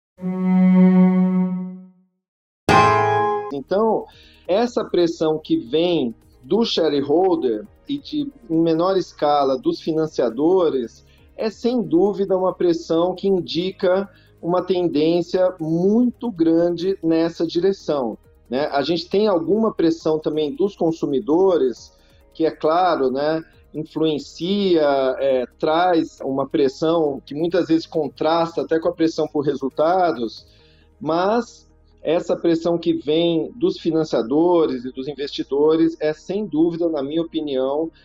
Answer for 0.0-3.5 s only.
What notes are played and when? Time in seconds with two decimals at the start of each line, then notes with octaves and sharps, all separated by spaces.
0.21 F#3
2.69 A2 G#4 G5 G#5 C6